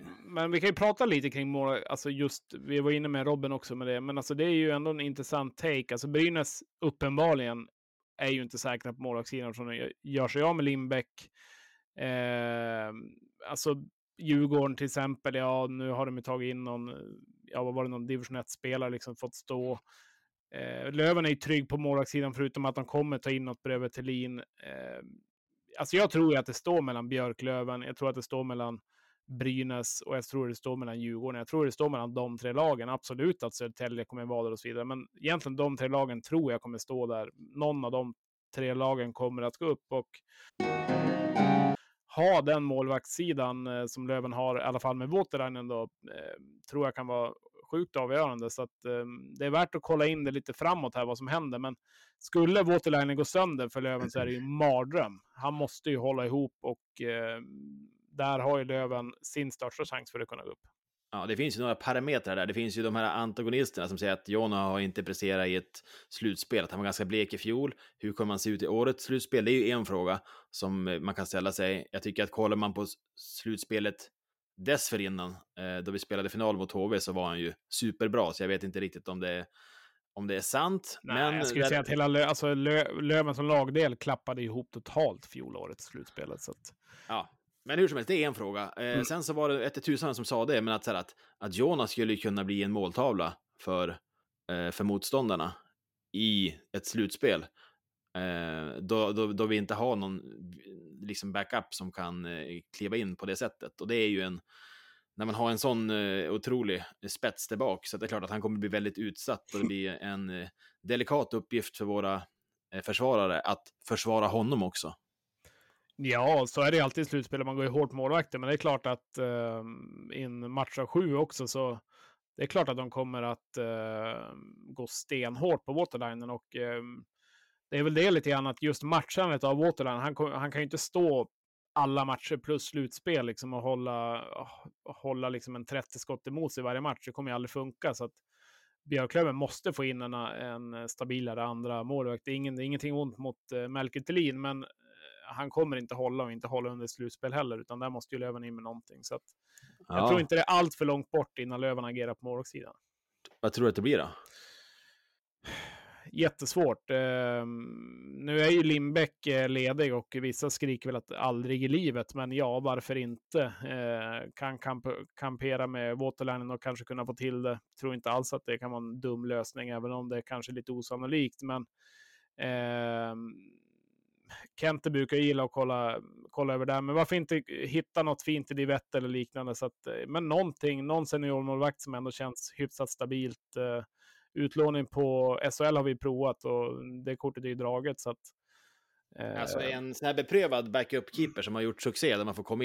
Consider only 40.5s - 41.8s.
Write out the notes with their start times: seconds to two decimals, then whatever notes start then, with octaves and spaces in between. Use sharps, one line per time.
40.60 D#2 F#4
40.88 A#2 D#3 F#3 C4
41.07 D#4
41.35 D2 C#3 G3 G#3 F#5 G5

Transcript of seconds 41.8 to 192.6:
ha den målvaktssidan eh, som Löven har, i alla fall med Voutilainen då, eh, tror jag kan vara sjukt avgörande. Så att, eh, det är värt att kolla in det lite framåt här, vad som händer. Men skulle Voutilainen gå sönder för Löven så är det ju en mardröm. Han måste ju hålla ihop och eh, där har ju Löven sin största chans för att kunna gå upp. Ja, det finns ju några parametrar där. Det finns ju de här antagonisterna som säger att Jona har inte presterat i ett slutspel, att han var ganska blek i fjol. Hur kommer man se ut i årets slutspel? Det är ju en fråga som man kan ställa sig. Jag tycker att kollar man på slutspelet dessförinnan, eh, då vi spelade final mot HV, så var han ju superbra, så jag vet inte riktigt om det är om det är sant. Nej, men jag skulle där... säga att hela Lö alltså, Lö Löven som lagdel klappade ihop totalt fjolårets slutspelet. Så att... Ja, men hur som helst, det är en fråga. Eh, mm. Sen så var det ett tusan som sa det, men att, så här, att, att Jonas skulle kunna bli en måltavla för, eh, för motståndarna i ett slutspel. Eh, då, då, då vi inte har någon liksom backup som kan kliva in på det sättet. Och det är ju en, när man har en sån otrolig spets tillbaka, så det är klart att han kommer bli väldigt utsatt och det blir en delikat uppgift för våra försvarare att försvara honom också. Ja, så är det alltid i slutspel. Man går ju hårt målvakter, men det är klart att eh, i en match av sju också så det är klart att de kommer att eh, gå stenhårt på waterlinen och eh, det är väl det lite grann att just matchandet av waterline, han, han kan ju inte stå alla matcher plus slutspel liksom och hålla, hålla liksom en 30 skott emot sig varje match. Det kommer ju aldrig funka. Så att Björklöven måste få in en, en stabilare andra målvakt. Det är, ingen, det är ingenting ont mot eh, Melker Thelin, men han kommer inte hålla och inte hålla under slutspel heller, utan där måste ju Löven in med någonting. Så att, ja. Jag tror inte det är allt för långt bort innan Löven agerar på målvaktssidan. Vad tror du att det blir då? jättesvårt. Eh, nu är ju Lindbäck eh, ledig och vissa skriker väl att aldrig i livet, men ja, varför inte? Eh, kan kamp kampera med Waterlinen och kanske kunna få till det. Tror inte alls att det kan vara en dum lösning, även om det är kanske lite osannolikt. Men eh, Kente brukar gilla att kolla, kolla över det, men varför inte hitta något fint i Divett eller liknande? Så att, eh, men någonting, någon seniormålvakt som ändå känns hyfsat stabilt. Eh, utlåning på SHL har vi provat och det kortet är ju draget. Så att. Eh, alltså en sån här beprövad backup-keeper som har gjort succé där man får komma